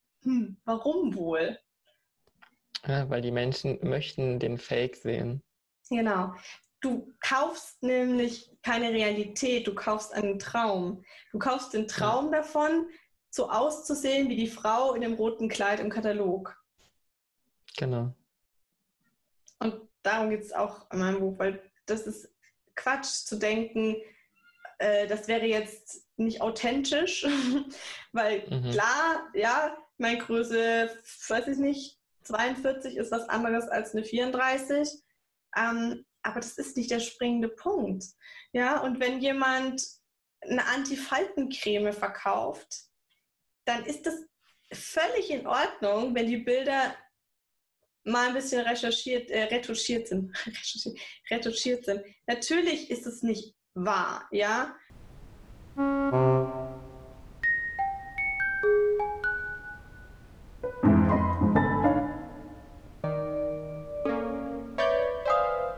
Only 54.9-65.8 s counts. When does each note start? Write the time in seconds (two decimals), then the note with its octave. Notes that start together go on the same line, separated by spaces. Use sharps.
55.78 C#4
56.12 C3
57.43 A#6
57.79 G5
58.18 C#7
58.40 G6
58.63 G#4
59.00 G#5
59.24 F#6
60.63 B4
60.83 F2 G#2 E3
61.09 F2 D#5 B5 C6
61.41 G#2 F3
61.55 G1 A4 G#5 B5 A6
61.84 D4 D#4 C#5 F5
63.04 D#3 D5
64.05 A#3 C#4 A4
64.78 B4 C#5 D5 E5 G6
65.25 C5 D5 E5 F5 G#5 D#6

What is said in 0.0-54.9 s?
Hm, warum wohl? Ja, weil die Menschen möchten den Fake sehen. Genau. Du kaufst nämlich keine Realität, du kaufst einen Traum. Du kaufst den Traum ja. davon, so auszusehen wie die Frau in dem roten Kleid im Katalog. Genau. Und darum geht es auch in meinem Buch, weil das ist Quatsch zu denken, äh, das wäre jetzt nicht authentisch, weil mhm. klar, ja, meine Größe, weiß ich nicht, 42 ist was anderes als eine 34. Ähm, aber das ist nicht der springende Punkt. Ja, und wenn jemand eine Antifaltencreme verkauft, dann ist das völlig in Ordnung, wenn die Bilder mal ein bisschen recherchiert, äh, retuschiert sind. retuschiert sind. Natürlich ist es nicht wahr, ja.